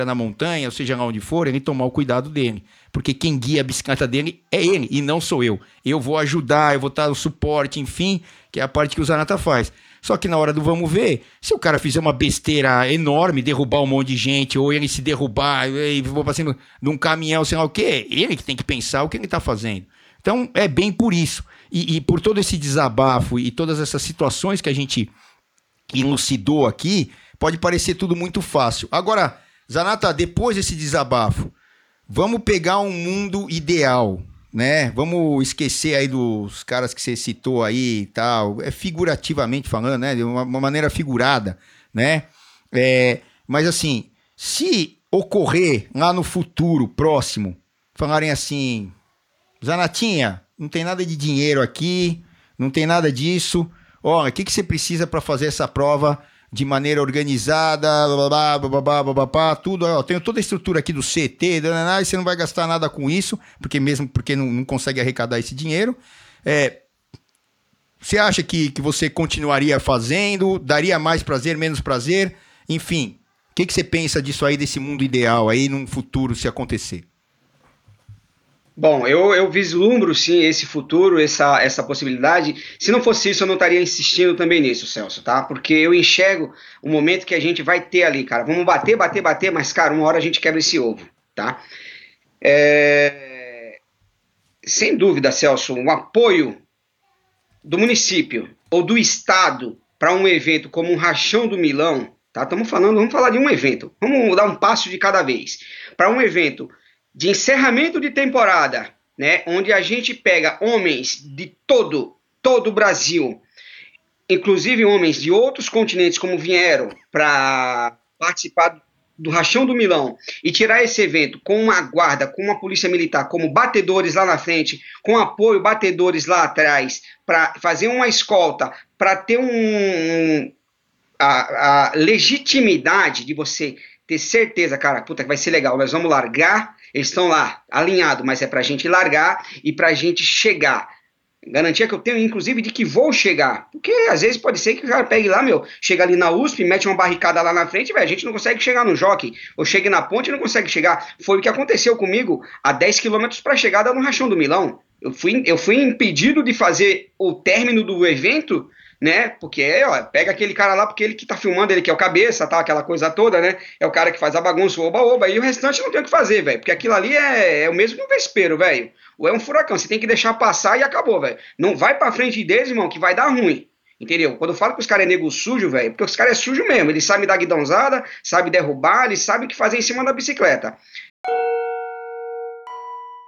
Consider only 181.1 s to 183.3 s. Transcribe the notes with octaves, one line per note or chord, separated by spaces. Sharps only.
A#4 F#5
B5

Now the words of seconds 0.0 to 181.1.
na montanha, ou seja lá onde for, ele tomar o cuidado dele. Porque quem guia a bicicleta dele é ele e não sou eu. Eu vou ajudar, eu vou estar no suporte, enfim, que é a parte que o Zanata faz. Só que na hora do vamos ver, se o cara fizer uma besteira enorme, derrubar um monte de gente, ou ele se derrubar e vou pra cima de um caminhão, sei lá o quê, ele que tem que pensar o que ele tá fazendo. Então é bem por isso. E, e por todo esse desabafo e todas essas situações que a gente elucidou aqui, pode parecer tudo muito fácil. Agora, Zanata, depois desse desabafo, vamos pegar um mundo ideal, né? Vamos esquecer aí dos caras que você citou aí e tal, é figurativamente falando, né? De uma, uma maneira figurada, né? É, mas assim, se ocorrer lá no futuro próximo, falarem assim, Zanatinha, não tem nada de dinheiro aqui, não tem nada disso, olha, o que, que você precisa para fazer essa prova de maneira organizada, blá, blá, blá, blá, blá, tudo, ó, tenho toda a estrutura aqui do CT, e você não vai gastar nada com isso, porque mesmo porque não, não consegue arrecadar esse dinheiro. É, você acha que, que você continuaria fazendo? Daria mais prazer, menos prazer? Enfim, o que, que você pensa disso aí, desse mundo ideal aí, num futuro, se acontecer? Bom, eu, eu vislumbro sim esse futuro, essa, essa possibilidade. Se não fosse isso, eu não estaria insistindo também nisso, Celso, tá? Porque eu enxergo o momento que a gente vai ter ali, cara. Vamos bater, bater, bater, mas, cara, uma hora a gente quebra esse ovo, tá? É... Sem dúvida, Celso, o apoio do município ou do estado para um evento como um Rachão do Milão, tá? Estamos falando, vamos falar de um evento. Vamos dar um passo de cada vez. Para um evento de encerramento de temporada, né, onde a gente pega homens de todo, todo o Brasil, inclusive homens de outros continentes como vieram para participar do Rachão do Milão e tirar esse evento com uma guarda, com uma polícia militar, como batedores lá na frente, com apoio batedores lá atrás, para fazer uma escolta, para ter um, a, a legitimidade de você ter certeza, cara, puta, que vai ser legal, nós vamos largar Eles estão lá, alinhados, mas é para a gente largar e para a gente chegar. Garantia que eu tenho, inclusive, de que vou chegar. Porque às vezes pode ser que o cara pegue lá, meu, chega ali na USP, mete uma barricada lá na frente, velho, a gente não consegue chegar no jockey. Ou chega na ponte e não consegue chegar. Foi o que aconteceu comigo a 10 quilômetros para a chegada no Rachão do Milão. Eu fui, eu fui impedido de fazer o término do evento né? Porque, ó, pega aquele cara lá, porque ele que tá filmando, ele que é o cabeça, tá? Aquela coisa toda, né? É o cara que faz a bagunça, o oba-oba, e o restante não tem o que fazer, velho. Porque aquilo ali é, é o mesmo que um vespeiro, velho. Ou é um furacão, você tem que deixar passar e acabou, velho. Não vai pra frente deles, irmão, que vai dar ruim. Entendeu? Quando eu falo que os caras é nego sujo, velho, porque os caras é sujo mesmo. Eles sabem dar guidãozada, sabem derrubar, eles sabem o que fazer em cima da bicicleta.